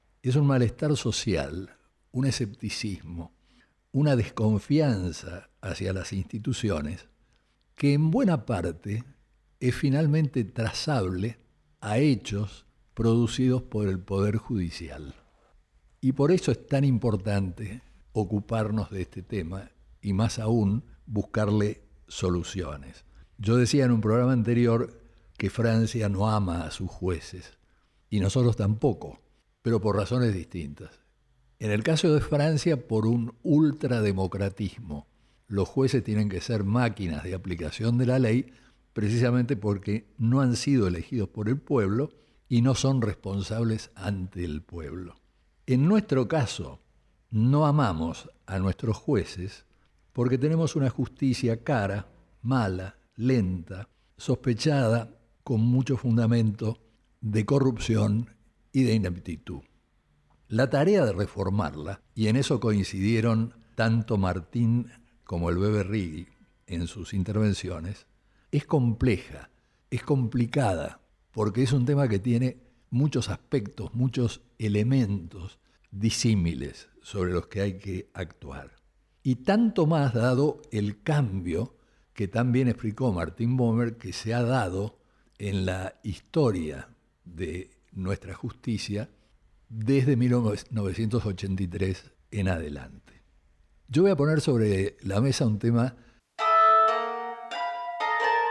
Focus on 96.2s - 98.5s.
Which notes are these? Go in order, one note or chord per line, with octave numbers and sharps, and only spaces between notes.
E4 A4 D#6
A#3 F#5
F5 G5 B5
A4 D#5 F5 A#5
A#4 C5 D5 A5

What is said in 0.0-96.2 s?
es un malestar social, un escepticismo, una desconfianza hacia las instituciones que en buena parte es finalmente trazable a hechos producidos por el Poder Judicial. Y por eso es tan importante ocuparnos de este tema y más aún buscarle soluciones. Yo decía en un programa anterior que Francia no ama a sus jueces y nosotros tampoco, pero por razones distintas. En el caso de Francia, por un ultrademocratismo. Los jueces tienen que ser máquinas de aplicación de la ley precisamente porque no han sido elegidos por el pueblo y no son responsables ante el pueblo. En nuestro caso, no amamos a nuestros jueces porque tenemos una justicia cara, mala, lenta, sospechada, con mucho fundamento de corrupción y de ineptitud. La tarea de reformarla, y en eso coincidieron tanto Martín como el Bebe Rigui en sus intervenciones, es compleja, es complicada, porque es un tema que tiene muchos aspectos, muchos elementos disímiles sobre los que hay que actuar. Y tanto más dado el cambio que también explicó Martín Bomer que se ha dado en la historia de nuestra justicia desde 1983 en adelante. Yo voy a poner sobre la mesa un tema